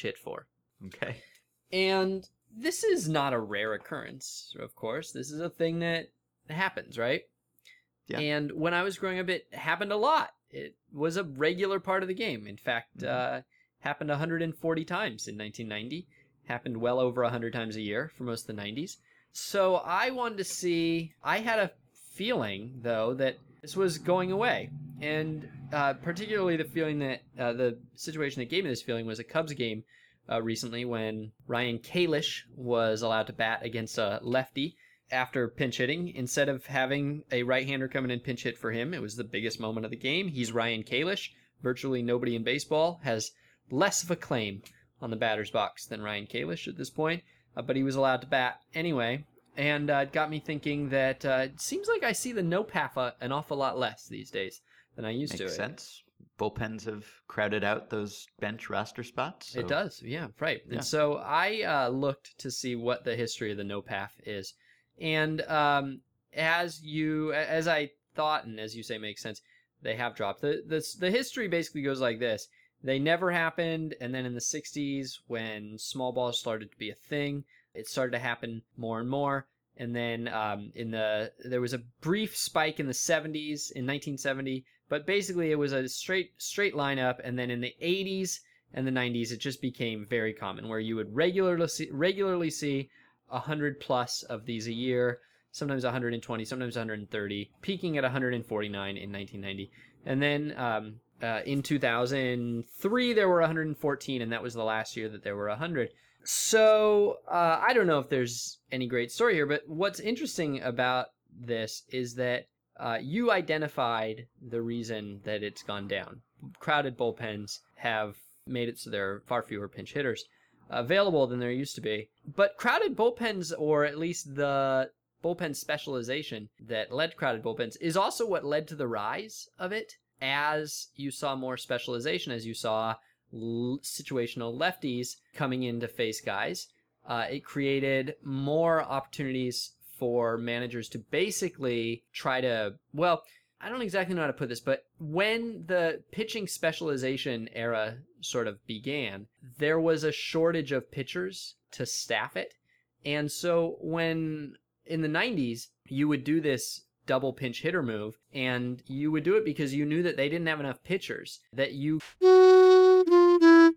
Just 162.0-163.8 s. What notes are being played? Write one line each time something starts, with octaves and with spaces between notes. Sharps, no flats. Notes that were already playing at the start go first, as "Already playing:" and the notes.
F#4
E4
F4
E4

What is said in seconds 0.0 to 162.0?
hit for. okay. And this is not a rare occurrence, of course. This is a thing that happens, right? Yeah. And when I was growing up, it happened a lot. It was a regular part of the game. In fact, uh, happened 140 times in 1990. Happened well over 100 times a year for most of the 90s. So I wanted to see. I had a feeling, though, that this was going away, and uh, particularly the feeling that uh, the situation that gave me this feeling was a Cubs game uh, recently when Ryan Kalish was allowed to bat against a lefty after pinch hitting. Instead of having a right-hander come in and pinch hit for him, it was the biggest moment of the game. He's Ryan Kalish. Virtually nobody in baseball has less of a claim on the batter's box than Ryan Kalish at this point, uh, but he was allowed to bat anyway. And uh, it got me thinking that uh, it seems like I see the no PAFA an awful lot less these days than I used Makes to. Makes sense. Bullpens have crowded out those bench roster spots. so- It does, yeah, right. Yeah. And so I uh, looked to see what the history of the NOPAF is, and um, as you, as I thought, and as you say, makes sense. They have dropped. The, the, the history basically goes like this. They never happened, and then in the 60s, when small balls started to be a thing, it started to happen more and more. And then um, in the there was a brief spike in the 70s in 1970, but basically it was a straight straight lineup. And then in the 80s and the 90s, it just became very common where you would regularly see, regularly see 100 plus of these a year, sometimes 120, sometimes 130, peaking at 149 in 1990. And then um, uh, in 2003, there were 114, and that was the last year that there were 100. So uh, I don't know if there's any great story here, but what's interesting about this is that uh, you identified the reason that it's gone down. Crowded bullpens have made it so there are far fewer pinch hitters available than there used to be. But crowded bullpens, or at least the bullpen specialization that led to crowded bullpens, is also what led to the rise of it as you saw more specialization, as you saw l- situational lefties coming in to face guys. Uh, it created more opportunities for managers to basically try to, well, I don't exactly know how to put this, but when the pitching specialization era sort of began, there was a shortage of pitchers to staff it. And so when in the 90s, you would do this double pinch hitter move and you would do it because you knew that they didn't have enough pitchers that you